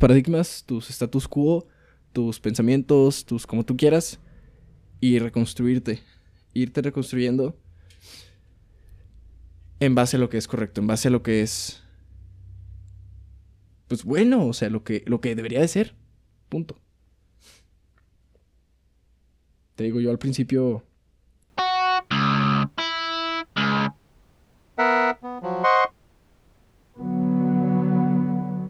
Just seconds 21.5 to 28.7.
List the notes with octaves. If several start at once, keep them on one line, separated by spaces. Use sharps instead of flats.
F#4
C#2
E4
C#2
B3 A#4 E5 F#5
B3
F3 F#3
C5 D#5 F#5 C6 C#6
D3 F#3 B3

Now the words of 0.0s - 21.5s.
paradigmas, tus status quo, tus pensamientos, tus como tú quieras, y reconstruirte, irte reconstruyendo en base a lo que es correcto, en base a lo que es pues bueno, o sea, lo que lo que debería de ser. Punto. Te digo, yo al principio